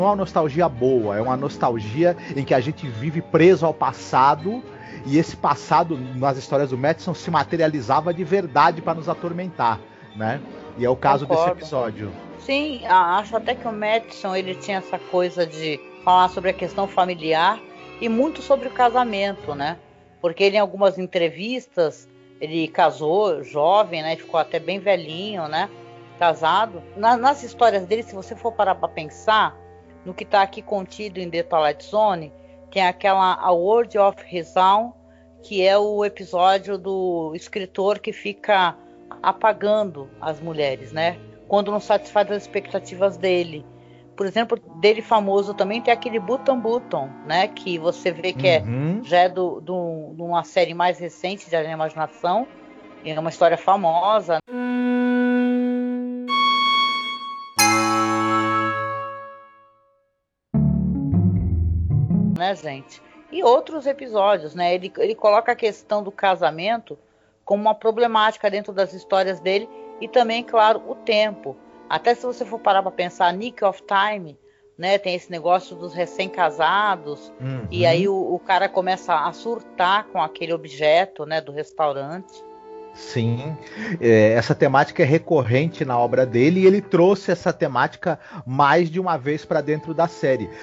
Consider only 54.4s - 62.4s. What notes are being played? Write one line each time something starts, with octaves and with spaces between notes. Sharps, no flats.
B3
C#6
A2 C#5 G#5 E6 C7
D2 D3 F#3 A3
C#4
G2 F3 F#3
G#1 E2
A#2 D3
F3 G#3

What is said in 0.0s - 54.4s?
é uma nostalgia boa, é uma nostalgia em que a gente vive preso ao passado e esse passado nas histórias do Madison se materializava de verdade para nos atormentar, né? E é o caso Concordo. desse episódio. Sim, acho até que o Madison ele tinha essa coisa de falar sobre a questão familiar e muito sobre o casamento, né? Porque ele em algumas entrevistas ele casou jovem, né? Ficou até bem velhinho, né? Casado. Na- nas histórias dele, se você for parar para pensar no que está aqui contido em The Twilight Zone, tem aquela A World of Resound, que é o episódio do escritor que fica apagando as mulheres, né? quando não satisfaz as expectativas dele. Por exemplo, dele famoso também tem aquele Button Button, né? Que você vê que é, Uhum. já é do, do, de uma série mais recente de Imaginação. É uma história famosa,